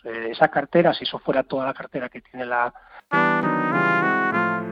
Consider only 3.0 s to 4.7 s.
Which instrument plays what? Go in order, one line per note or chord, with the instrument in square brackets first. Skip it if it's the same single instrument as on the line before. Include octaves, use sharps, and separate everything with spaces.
[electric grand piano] E3 G3 B3 [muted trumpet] D4
[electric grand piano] D#3 F#3 B3 D4 [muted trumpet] D#4
[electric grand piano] C#3 E3 G3 [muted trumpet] F4
[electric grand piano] G#3 C4 E4 [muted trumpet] F#4
[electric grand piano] A2 F3 A3 [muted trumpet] F4